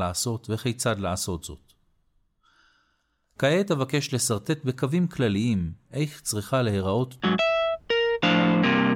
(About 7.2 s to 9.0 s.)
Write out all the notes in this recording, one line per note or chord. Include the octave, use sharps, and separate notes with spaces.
G#2 F#3
E5
A#4
A2 F3 D4 C5 F5
G2 C3 A#3